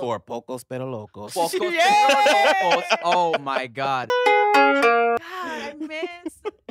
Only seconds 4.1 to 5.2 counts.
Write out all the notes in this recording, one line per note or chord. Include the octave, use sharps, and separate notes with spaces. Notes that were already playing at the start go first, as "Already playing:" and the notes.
Already playing: B4
G#4
C#4
A#3